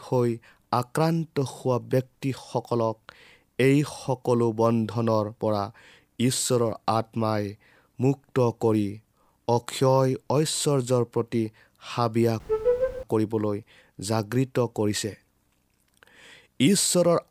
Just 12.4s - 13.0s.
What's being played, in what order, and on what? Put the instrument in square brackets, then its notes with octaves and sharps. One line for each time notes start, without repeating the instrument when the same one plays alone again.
[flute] A4
B4
C5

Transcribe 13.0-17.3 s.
কৰিবলৈ জাগৃত কৰিছে। ঈশ্বৰৰ